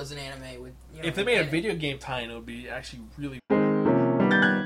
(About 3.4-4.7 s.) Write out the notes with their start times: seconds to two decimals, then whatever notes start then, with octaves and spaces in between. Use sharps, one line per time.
3.50 D#3 G#3 C4
3.85 C3 F3 A#3 C#4
4.19 D#3 G3 B3
4.31 G6 A6
4.42 F#6 G#6